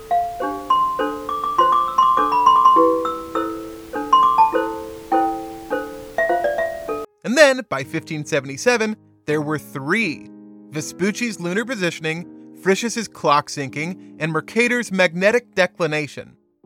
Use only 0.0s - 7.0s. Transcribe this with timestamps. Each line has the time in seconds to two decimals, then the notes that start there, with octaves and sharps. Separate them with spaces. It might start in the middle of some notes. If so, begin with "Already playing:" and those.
Already playing: A4
0.11 F5
0.40 D4 G4 C5
0.70 C6
0.99 D4 A4 C5
1.29 D6
1.44 D6
1.58 F4 C5 C6
1.72 D6
1.88 E6
1.98 C6
2.02 D6
2.17 D4 A4 C5 D6
2.32 B5
2.46 C6
2.56 D6
2.65 C6
2.76 E4 G4 B4
3.05 E6
3.35 E4 A4 C5 E6
3.93 D4 A4 C5
4.13 C6
4.23 D6
4.38 A5
4.52 E4 A4 C5
5.12 E4 A4 C5 G5
5.70 D4 A4 C5
6.18 E5
6.29 F4 C5 F5
6.44 D5
6.58 E5
6.88 D4 A4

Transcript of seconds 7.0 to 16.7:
And then, by 1577, there were three Vespucci's lunar positioning, Frisius's clock syncing, and Mercator's magnetic declination.